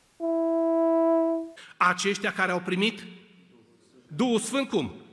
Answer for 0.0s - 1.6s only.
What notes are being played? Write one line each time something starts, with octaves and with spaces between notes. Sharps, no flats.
E4